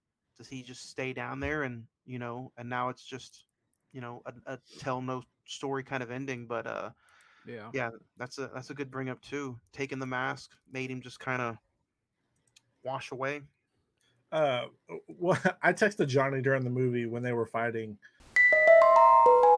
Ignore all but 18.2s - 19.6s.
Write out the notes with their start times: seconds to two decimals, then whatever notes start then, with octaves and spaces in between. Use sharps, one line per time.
18.36 B6
18.53 D#5
18.67 E5
18.82 C6
18.96 A#5
19.26 B4
19.43 G#5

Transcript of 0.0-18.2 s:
Does he just stay down there and you know, and now it's just, you know, a, a tell no story kind of ending. But uh Yeah, yeah, that's a that's a good bring up too. Taking the mask made him just kind of wash away. Uh well I texted Johnny during the movie when they were fighting